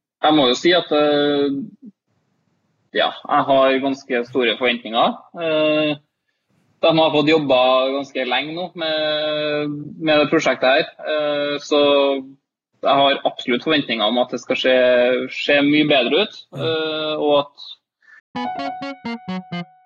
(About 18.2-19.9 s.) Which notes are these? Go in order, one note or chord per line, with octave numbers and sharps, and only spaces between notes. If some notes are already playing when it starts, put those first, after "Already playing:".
B3 G#5
F#5
C#4 F5
F#5
C#4
A#3
F#3
F3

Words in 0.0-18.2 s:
jeg må jo si at eh, ja, jeg har ganske store forventninger. Eh, de har fått jobba ganske lenge nå med, med det prosjektet her. Eh, så jeg har absolutt forventninger om at det skal se, se mye bedre ut. Eh, og at